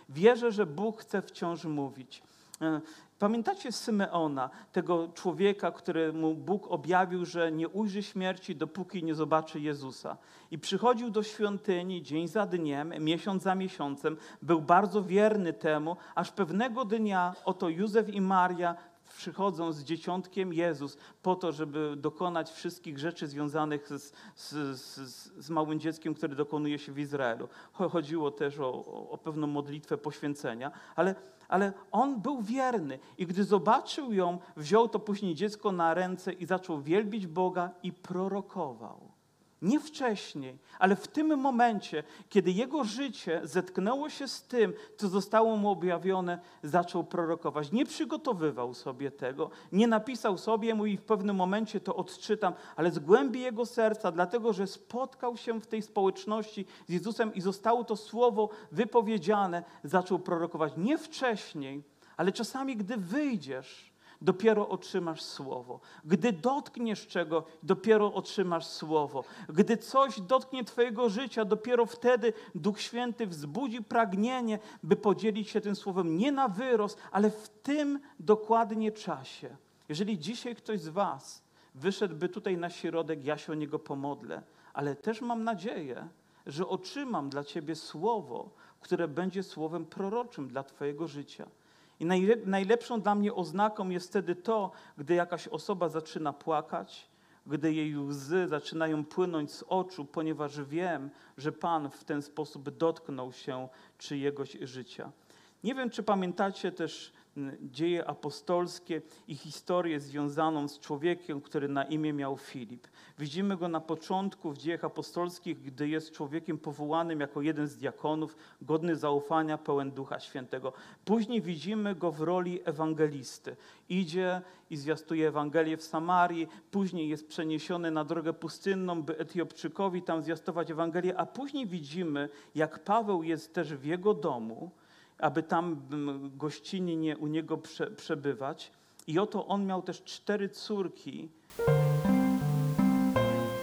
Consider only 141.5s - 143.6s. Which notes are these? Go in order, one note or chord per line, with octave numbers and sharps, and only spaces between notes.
A#4
D3 C5
G3 C4
D3
G3 C4
A#2 C5